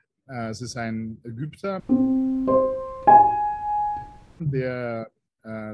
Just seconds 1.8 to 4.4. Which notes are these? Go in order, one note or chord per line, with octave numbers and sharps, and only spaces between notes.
C4
C5
G#5